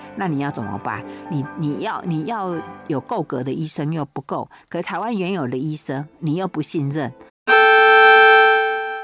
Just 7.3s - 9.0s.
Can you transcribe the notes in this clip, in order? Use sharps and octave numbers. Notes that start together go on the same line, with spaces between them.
A4 G5